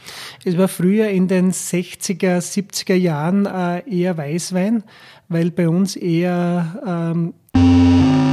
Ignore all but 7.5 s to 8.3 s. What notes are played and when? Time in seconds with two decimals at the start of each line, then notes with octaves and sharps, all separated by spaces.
7.55 F#2 C4
8.00 D3